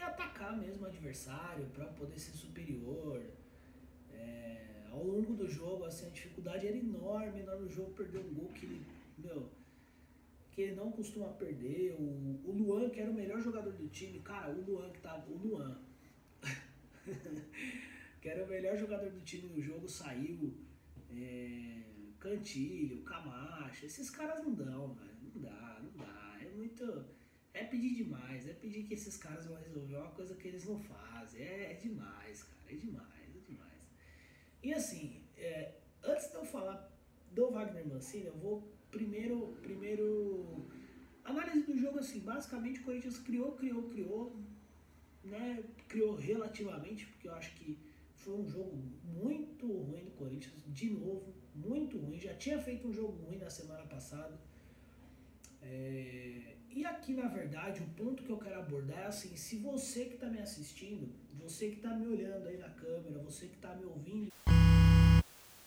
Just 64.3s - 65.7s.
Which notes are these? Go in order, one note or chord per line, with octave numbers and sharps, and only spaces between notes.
C2 G2 E3